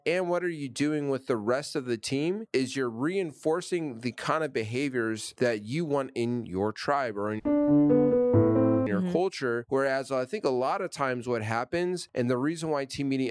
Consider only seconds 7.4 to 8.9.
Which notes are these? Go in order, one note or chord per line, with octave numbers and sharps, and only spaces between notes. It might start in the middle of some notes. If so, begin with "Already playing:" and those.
D4
D3
B3
B3
A2
C4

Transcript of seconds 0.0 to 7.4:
And what are you doing with the rest of the team? Is you're reinforcing the kind of behaviors that you want in your tribe or in